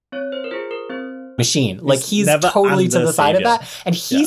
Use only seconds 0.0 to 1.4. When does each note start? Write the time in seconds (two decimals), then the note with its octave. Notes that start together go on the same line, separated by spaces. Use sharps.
0.12 C4 C#5
0.32 C5
0.44 A#4
0.51 F4 G#4 C5
0.71 A#4
0.89 C4 C5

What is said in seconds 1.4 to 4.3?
Machine. Like He's he's totally to under the side of that, and he Yeah.